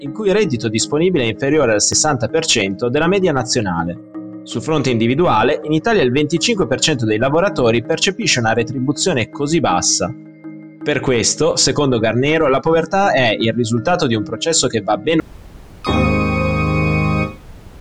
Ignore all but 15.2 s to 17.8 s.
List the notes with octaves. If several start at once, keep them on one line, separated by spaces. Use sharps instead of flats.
D#2 G#2 C4 C#6 D#6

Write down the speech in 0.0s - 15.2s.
in cui il reddito disponibile è inferiore al 60% della media nazionale. Sul fronte individuale, in Italia il 25% dei lavoratori percepisce una retribuzione così bassa, per questo, secondo Garnero, la povertà è il risultato di un processo che va ben